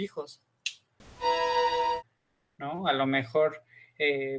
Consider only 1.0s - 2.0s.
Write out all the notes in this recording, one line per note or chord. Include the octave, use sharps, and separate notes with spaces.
E4 B4 A#5 B5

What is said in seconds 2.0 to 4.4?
¿no? A lo mejor eh,